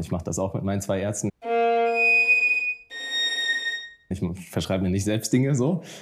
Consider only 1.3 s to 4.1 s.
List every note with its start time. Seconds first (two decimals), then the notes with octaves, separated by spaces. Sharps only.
1.44 A#3
1.91 D#7
2.96 A#6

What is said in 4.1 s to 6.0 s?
Ich verschreibe mir nicht selbst Dinge so.